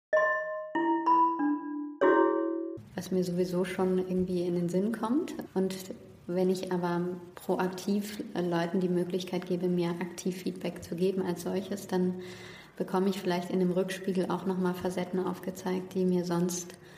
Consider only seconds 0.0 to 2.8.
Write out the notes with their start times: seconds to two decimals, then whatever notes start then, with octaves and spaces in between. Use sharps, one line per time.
0.13 D#5 C6
0.75 E4
1.06 B5
1.39 D4
2.01 E4 F#4 G#4 C#5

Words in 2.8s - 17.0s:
was mir sowieso schon irgendwie in den Sinn kommt. Und wenn ich aber proaktiv Leuten die Möglichkeit gebe, mir aktiv Feedback zu geben als solches, dann bekomme ich vielleicht in dem Rückspiegel auch nochmal Facetten aufgezeigt, die mir sonst